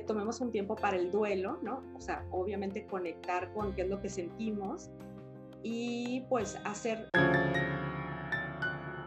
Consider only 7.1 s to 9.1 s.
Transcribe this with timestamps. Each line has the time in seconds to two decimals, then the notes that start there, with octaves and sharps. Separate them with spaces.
7.14 D2 C#3 F3 G#6
7.34 A6
7.54 A#6
8.32 A6
8.62 F#6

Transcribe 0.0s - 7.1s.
tomemos un tiempo para el duelo, ¿no? O sea, obviamente conectar con qué es lo que sentimos y pues hacer